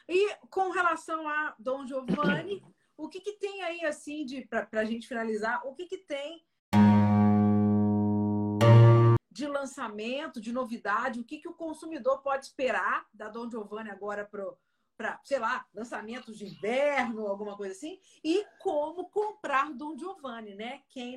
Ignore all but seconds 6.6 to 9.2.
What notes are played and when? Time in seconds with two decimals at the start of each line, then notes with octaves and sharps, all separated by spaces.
6.73 G#2
8.61 A#2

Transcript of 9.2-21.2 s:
de lançamento, de novidade, o que, que o consumidor pode esperar da Dom Giovanni agora para, sei lá, lançamentos de inverno, alguma coisa assim, e como comprar Dom Giovanni, né? Quem